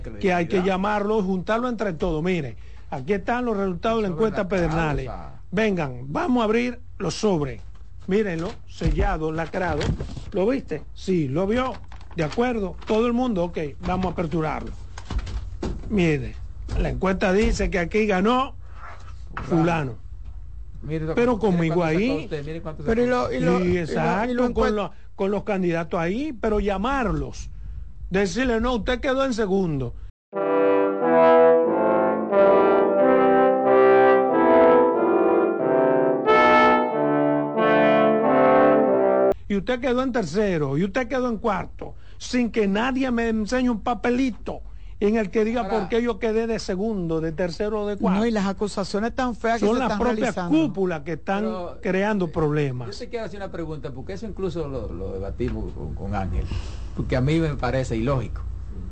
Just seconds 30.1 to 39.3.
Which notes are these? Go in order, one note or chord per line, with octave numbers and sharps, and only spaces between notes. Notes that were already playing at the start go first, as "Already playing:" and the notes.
G2 E3 G3
E3 B3 E4
A1 A2 F3 A3
B1 A2 E3 G3
E3 G3 C4
C2 C3 G3 C4 G4
C3 E3 B3 E4 A4
B1 A2 G3 B3 F4
D2 C3 E3
B1 B2 B3 F4 A4
D2 D3 A3
D3 F3 A3
G2 D3 A3 C4
C2 C3 G3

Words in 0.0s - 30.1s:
que hay que llamarlo, juntarlo entre todos. Mire, aquí están los resultados de la encuesta Pedernales. Vengan, vamos a abrir los sobres. Mírenlo, sellado, lacrado. ¿Lo viste? Sí, lo vio. De acuerdo, todo el mundo, ok, vamos a aperturarlo. Mire, la encuesta dice que aquí ganó fulano pero conmigo ahí. pero y lo, y lo, exacto, con, con los candidatos ahí, pero llamarlos. Decirle, no, usted quedó en segundo,